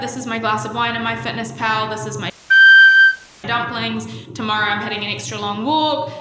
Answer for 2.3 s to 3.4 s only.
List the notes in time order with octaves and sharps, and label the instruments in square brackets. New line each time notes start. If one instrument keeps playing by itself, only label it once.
[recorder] G6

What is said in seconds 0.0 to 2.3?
this is my glass of wine and MyFitnessPal, this is my